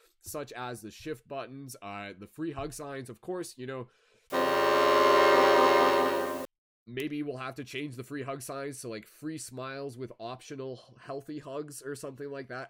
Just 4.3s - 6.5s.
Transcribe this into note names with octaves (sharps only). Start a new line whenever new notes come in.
F2 C#3 G3